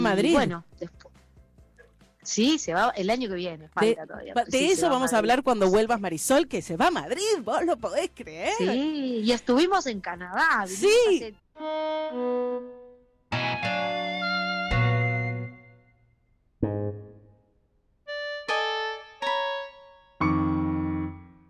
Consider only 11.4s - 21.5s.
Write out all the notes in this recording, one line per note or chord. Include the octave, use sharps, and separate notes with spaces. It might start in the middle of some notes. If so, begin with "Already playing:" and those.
D#4
B3
F#2 B2 E3 E4 D#5 G#5
F#3 D4 F5
F6
A#2 F#3 B3 C7
G#2
D5
A4 D5 D#5 G#5
C#5 A#5 B5
F2 D#3 C#6 D6 C#7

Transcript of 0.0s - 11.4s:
Madrid? Bueno, después. Sí, se va el año que viene. De, falta todavía, de sí, se eso va vamos a hablar cuando vuelvas, Marisol, que se va a Madrid. ¿Vos lo podés creer? Sí, y estuvimos en Canadá. Sí,